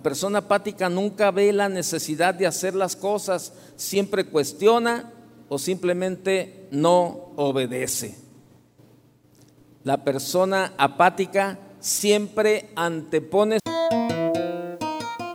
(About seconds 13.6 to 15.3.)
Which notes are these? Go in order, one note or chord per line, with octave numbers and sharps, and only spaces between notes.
E4
A#3
E3
F3
D#4
A#4
F4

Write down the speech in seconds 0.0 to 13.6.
persona apática nunca ve la necesidad de hacer las cosas, siempre cuestiona o simplemente no obedece. La persona apática siempre antepone